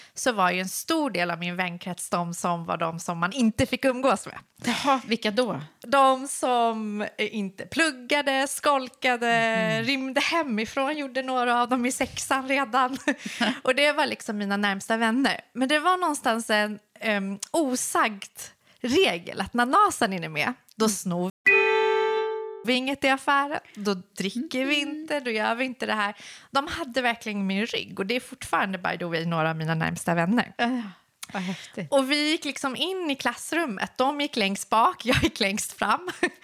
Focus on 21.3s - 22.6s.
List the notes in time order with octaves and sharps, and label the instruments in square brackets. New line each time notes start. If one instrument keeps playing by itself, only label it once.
[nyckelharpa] G4 A4 [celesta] B6 D#7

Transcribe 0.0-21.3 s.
så var ju en stor del av min vänkrets de som var de som man inte fick umgås med. Jaha, vilka då? De som inte pluggade, skolkade, Mm. rymde hemifrån, gjorde några av dem i sexan redan. och det var liksom mina närmsta vänner. Men det var någonstans en um, osagt regel att när Nazanin är med, då snor